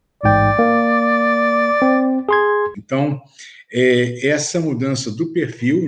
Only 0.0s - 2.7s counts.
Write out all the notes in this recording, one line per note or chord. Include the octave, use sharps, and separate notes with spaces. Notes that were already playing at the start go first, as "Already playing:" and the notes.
A1 G#2 D5 G5
A#3
C4
G#4 C6 G#6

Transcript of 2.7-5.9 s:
Então, é, essa mudança do perfil,